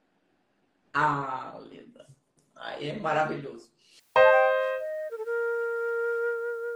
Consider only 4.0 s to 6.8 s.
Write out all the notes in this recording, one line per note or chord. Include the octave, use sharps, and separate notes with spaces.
C5 D#5 G5
A5
G5
D#5
A#4
A4
A#4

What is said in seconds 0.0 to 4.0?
Ah, Linda, ah, é maravilhoso.